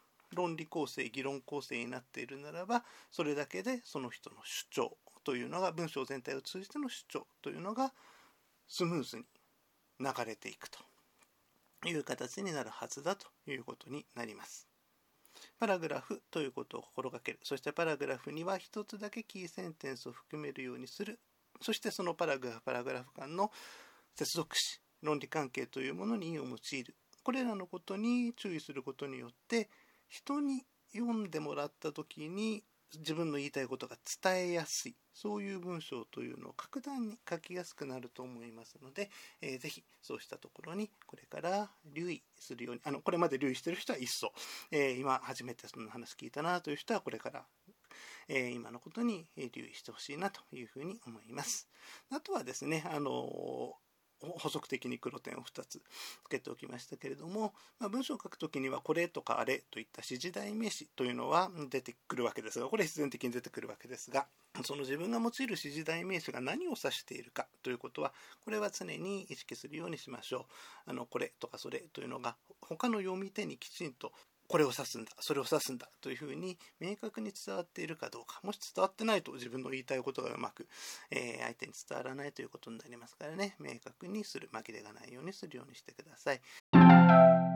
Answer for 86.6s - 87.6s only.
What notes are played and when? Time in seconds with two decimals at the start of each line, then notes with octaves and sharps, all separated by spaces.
86.73 C3 F3 C4 A5
86.81 G5
86.89 F5 A5
87.09 E5 G5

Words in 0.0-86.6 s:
論理構成、議論構成になっているならば、それだけでその人の主張というのが、文章全体を通じての主張というのがスムーズに流れていくと。いう形になるはずだということになります。パラグラフということを心がける。そしてパラグラフには一つだけキーセンテンスを含めるようにする。そしてそのパラグラフ、パラグラフ間の接続詞、論理関係というものに意を用いる。これらのことに注意することによって、人に読んでもらった時に自分の言いたいことが伝えやすいそういう文章というのを格段に書きやすくなると思いますので、えー、ぜひそうしたところにこれから留意するようにあのこれまで留意してる人は一層、えー、今初めてその話聞いたなという人はこれからえ、今のことに留意してほしいなというふうに思います。あとはですね、あの 補足的に黒点を2つ つけておきましたけれども、まあ、文章を書くときにはこれとかあれといった指示代名詞というのは出てくるわけですが、これ必然的に出てくるわけですが、その自分が用いる指示代名詞が何を指しているかということは、これは常に意識するようにしましょう。あの、これとかそれというのが他の読み手にきちんとこれを指すんだ、それを指すんだというふうに明確に伝わっているかどうか。もし伝わってないと自分の言いたいことがうまく、えー、相手に伝わらないということになりますからね、明確にする、紛れがないようにするようにしてください。